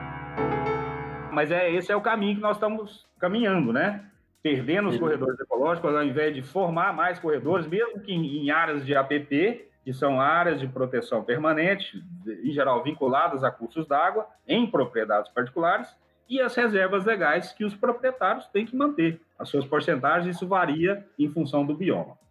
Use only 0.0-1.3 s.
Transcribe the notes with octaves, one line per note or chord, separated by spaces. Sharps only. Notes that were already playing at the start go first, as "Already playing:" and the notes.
Already playing: D2 C3 E3
D2 C3 E3 A4
G#4
A4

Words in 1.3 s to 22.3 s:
Mas é, esse é o caminho que nós estamos caminhando, né? Perdendo os Sim. corredores ecológicos, ao invés de formar mais corredores, mesmo que em, em áreas de APP, que são áreas de proteção permanente, em geral vinculadas a cursos d'água, em propriedades particulares, e as reservas legais que os proprietários têm que manter. As suas porcentagens, isso varia em função do bioma.